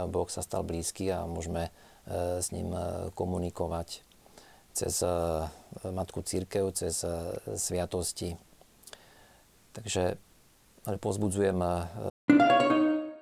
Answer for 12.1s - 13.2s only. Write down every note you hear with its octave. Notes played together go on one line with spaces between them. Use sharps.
D4
F5
C#5
C#5
D#4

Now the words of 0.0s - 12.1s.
Boh sa stal blízky a môžeme s ním komunikovať cez Matku Církev, cez sviatosti. Takže ale pozbudzujem